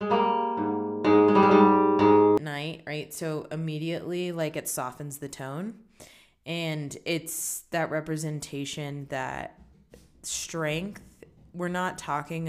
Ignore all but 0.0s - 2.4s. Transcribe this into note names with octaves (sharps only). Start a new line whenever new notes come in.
G#3
G3 A#3
G#2
G#2 G#3
G#3
G3
G#3
G#2 G3
G#2 G#3